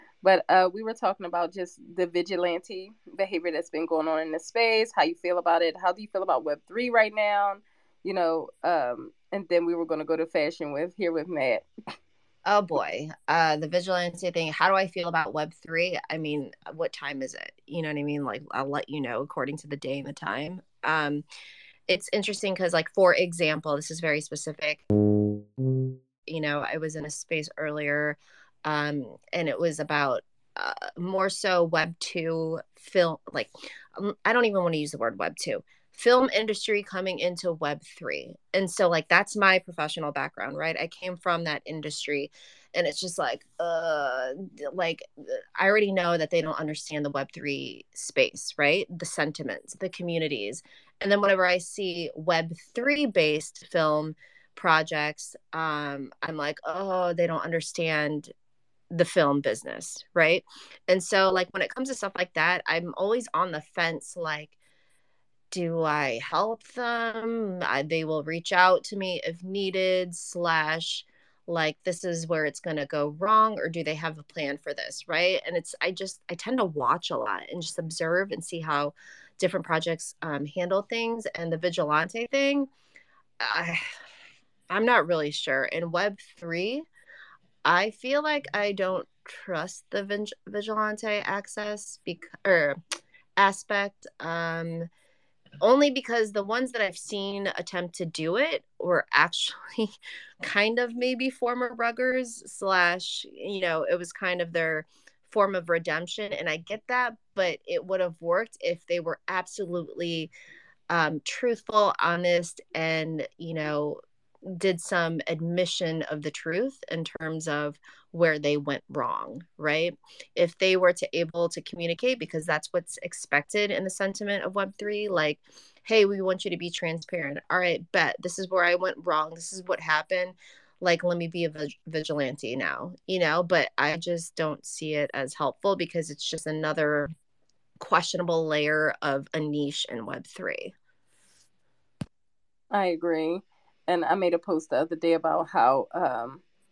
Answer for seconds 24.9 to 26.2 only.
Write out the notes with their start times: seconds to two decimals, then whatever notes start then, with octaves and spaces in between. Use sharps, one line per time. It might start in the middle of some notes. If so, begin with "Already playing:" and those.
Already playing: G#2
25.58 C3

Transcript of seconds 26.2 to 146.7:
You know, I was in a space earlier, um, and it was about uh, more so Web two film. Like, um, I don't even want to use the word Web two film industry coming into web3 and so like that's my professional background right? I came from that industry and it's just like uh like i already know that they don't understand the web3 space right? The sentiments the communities. And then whenever i see web3 based film projects um i'm like oh they don't understand the film business right? And so like when it comes to stuff like that i'm always on the fence like do I help them? I, they will reach out to me if needed, slash, like this is where it's going to go wrong or do they have a plan for this right and it's i just i tend to watch a lot and just observe and see how different projects um, handle things and the vigilante thing I, i'm not really sure in web 3 i feel like i don't trust the vig- vigilante access bec- or aspect um only because the ones that I've seen attempt to do it were actually kind of maybe former ruggers slash you know it was kind of their form of redemption and I get that but it would have worked if they were absolutely um, truthful honest and you know did some admission of the truth in terms of where they went wrong right? If they were to able to communicate because that's what's expected in the sentiment of web3 like hey we want you to be transparent. All right bet. This is where i went wrong. This is what happened. Like let me be a vigilante now you know? But i just don't see it as helpful because it's just another questionable layer of a niche in web3 i agree and I made a post the other day about how um,